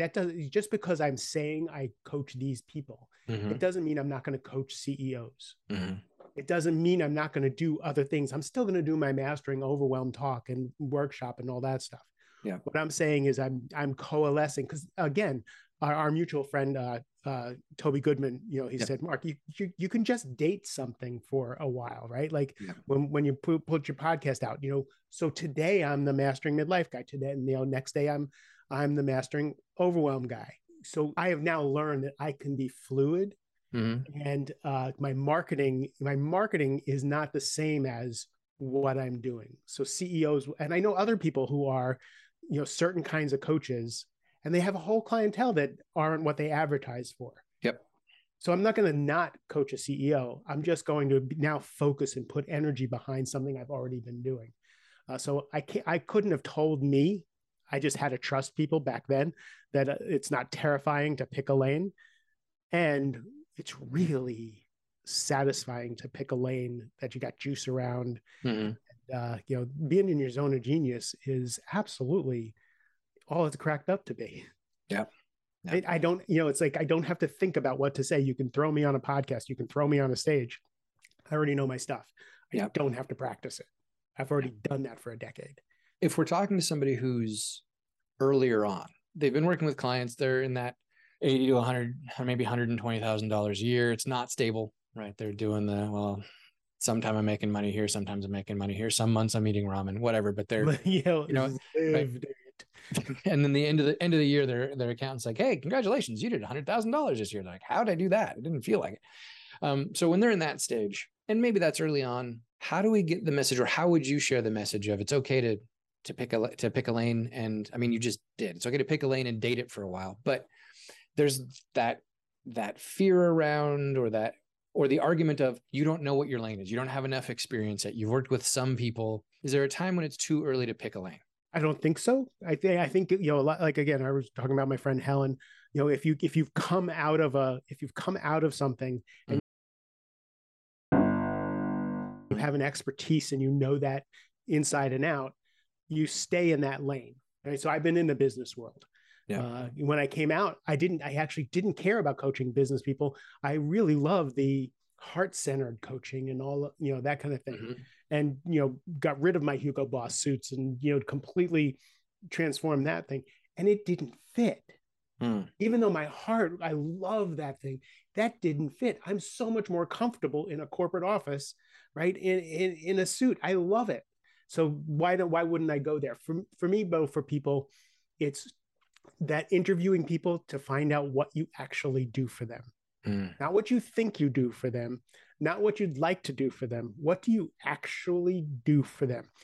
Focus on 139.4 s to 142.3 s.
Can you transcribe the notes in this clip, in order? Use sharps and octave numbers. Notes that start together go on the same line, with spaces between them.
G1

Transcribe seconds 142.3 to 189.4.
you have an expertise and you know that inside and out you stay in that lane Right. So I've been in the business world. Yeah. Uh, when I came out, I didn't, I actually didn't care about coaching business people. I really love the heart centered coaching and all, you know, that kind of thing. Mhm. And, you know, got rid of my Hugo Boss suits and, you know, completely transformed that thing. And it didn't fit. Hmm. Even though my heart, I love that thing, that didn't fit. I'm so much more comfortable in a corporate office, right? In in, in a suit. I love it. So why don't why wouldn't I go there? For for me, Bo, for people, it's that interviewing people to find out what you actually do for them Hmm. not what you think you do for them, not what you'd like to do for them. What do you actually do for them?